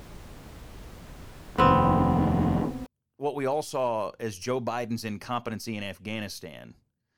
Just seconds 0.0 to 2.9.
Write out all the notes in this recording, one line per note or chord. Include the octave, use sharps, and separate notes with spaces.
F1 D#2 B3 C4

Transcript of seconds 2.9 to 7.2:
what we all saw as Joe Biden's incompetency in Afghanistan